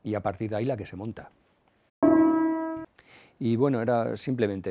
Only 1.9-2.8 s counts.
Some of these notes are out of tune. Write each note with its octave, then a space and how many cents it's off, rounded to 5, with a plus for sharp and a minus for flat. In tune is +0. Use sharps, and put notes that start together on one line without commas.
E4 -35